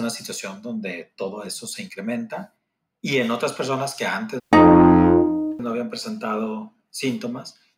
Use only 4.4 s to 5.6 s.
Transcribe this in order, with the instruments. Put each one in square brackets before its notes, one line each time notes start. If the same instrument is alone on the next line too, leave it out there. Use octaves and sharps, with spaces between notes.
[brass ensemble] F2 [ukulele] D#4